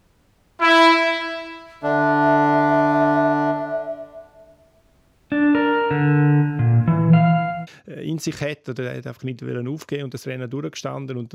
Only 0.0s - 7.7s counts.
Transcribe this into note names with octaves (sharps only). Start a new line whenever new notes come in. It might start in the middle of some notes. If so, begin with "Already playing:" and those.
E4
D3 D4 E5
D4
A#4
D3
A#2
E3
F5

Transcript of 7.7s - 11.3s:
äh, in sich hat oder er hat einfach nicht aufgeben und das Rennen durchgestanden und